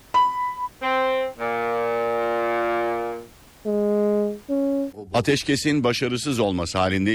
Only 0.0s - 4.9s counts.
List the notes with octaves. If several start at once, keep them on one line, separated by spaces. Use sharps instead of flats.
B5
C4
A#2
G#3
C#4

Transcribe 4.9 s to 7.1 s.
Ateşkesin başarısız olması halinde